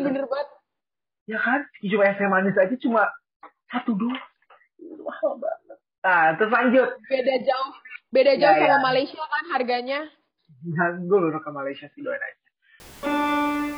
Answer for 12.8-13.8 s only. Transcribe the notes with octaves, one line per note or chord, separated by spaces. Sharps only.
D4